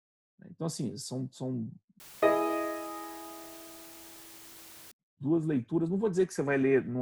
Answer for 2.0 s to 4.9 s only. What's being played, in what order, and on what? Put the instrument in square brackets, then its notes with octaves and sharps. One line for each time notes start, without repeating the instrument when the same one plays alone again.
[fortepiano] E4 G#4 D#5